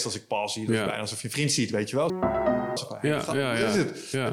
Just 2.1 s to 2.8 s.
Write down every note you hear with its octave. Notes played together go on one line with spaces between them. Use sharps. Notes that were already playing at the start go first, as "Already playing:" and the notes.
Already playing: F#3
C#2 E5
E5
B2 D#5